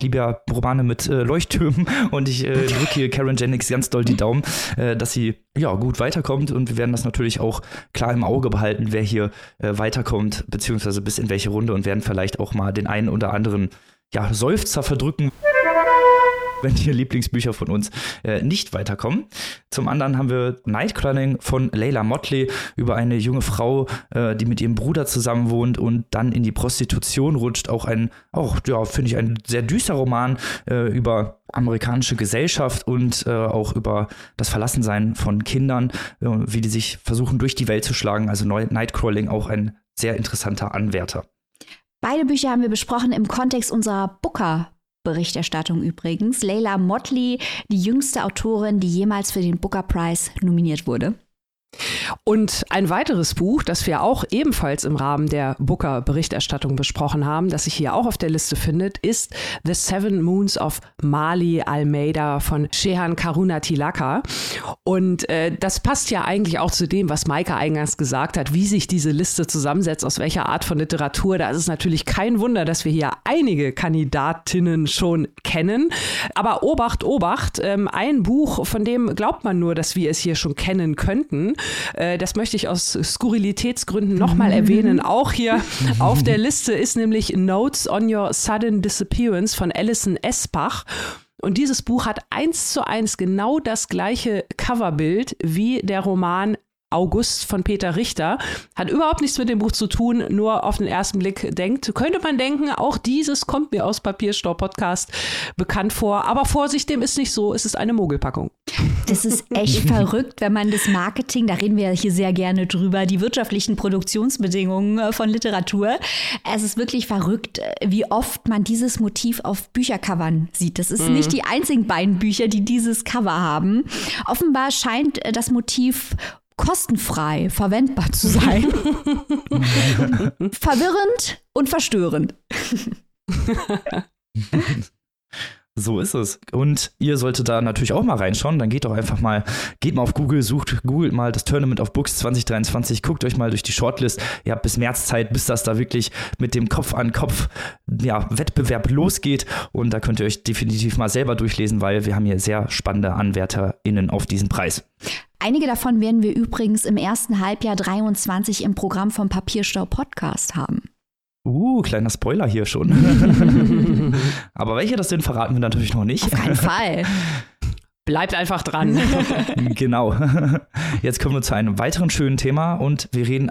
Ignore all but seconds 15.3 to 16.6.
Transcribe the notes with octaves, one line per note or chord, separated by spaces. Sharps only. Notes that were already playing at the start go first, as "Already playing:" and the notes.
D5
C5
E4
E4
B4